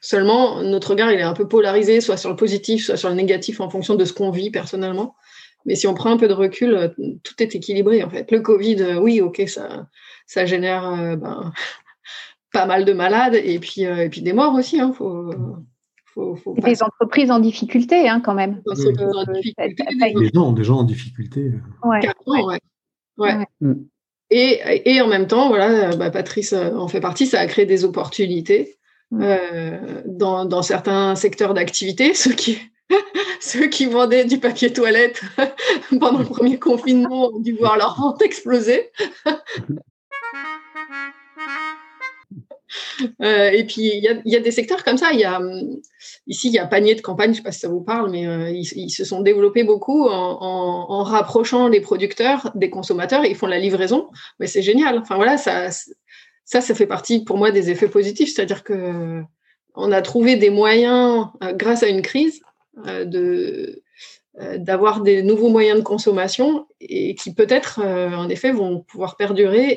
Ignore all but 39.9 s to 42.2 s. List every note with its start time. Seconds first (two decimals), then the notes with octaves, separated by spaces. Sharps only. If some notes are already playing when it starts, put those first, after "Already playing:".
40.12 C#5
40.23 A#4
40.34 C#4
40.44 D#4
40.75 D#4
40.91 C#4
41.38 D#4
41.47 C#4
41.56 D#4
42.01 C5